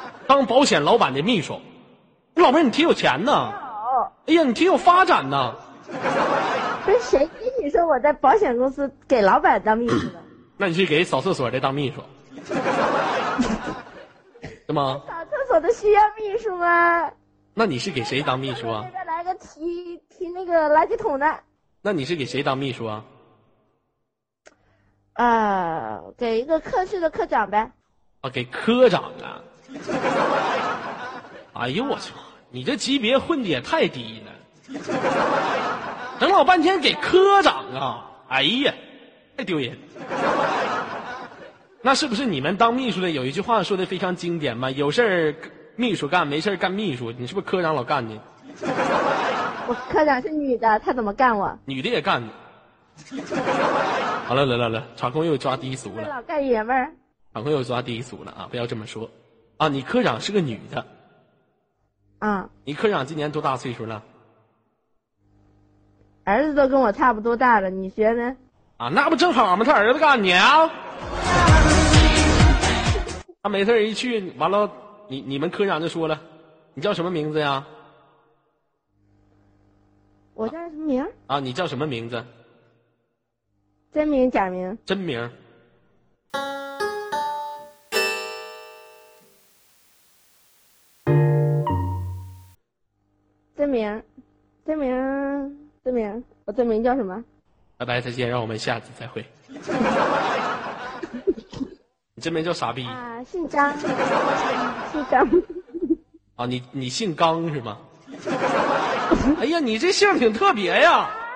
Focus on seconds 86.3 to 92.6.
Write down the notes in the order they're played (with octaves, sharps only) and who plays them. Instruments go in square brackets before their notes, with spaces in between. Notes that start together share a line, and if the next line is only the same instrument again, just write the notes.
[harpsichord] C#4
G#4
D4
G4 A4 B4 D#5 A5
[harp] D3 F4 G#4 A#4
[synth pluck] F#2 A#5